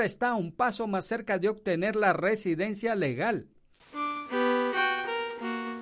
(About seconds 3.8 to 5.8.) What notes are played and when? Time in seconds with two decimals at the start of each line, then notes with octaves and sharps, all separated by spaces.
3.93 D4 D6
4.28 B3 G4
4.73 F#4 G5
5.06 A#4
5.39 A#3 F#4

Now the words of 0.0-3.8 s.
está a un paso más cerca de obtener la residencia legal.